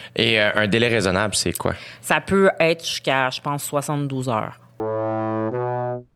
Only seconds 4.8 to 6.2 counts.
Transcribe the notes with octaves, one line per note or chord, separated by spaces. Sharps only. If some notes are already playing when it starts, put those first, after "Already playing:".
Already playing: A2
B2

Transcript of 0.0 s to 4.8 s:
Et euh, un délai raisonnable, c'est quoi? Ça peut être jusqu'à, je pense, 72 heures.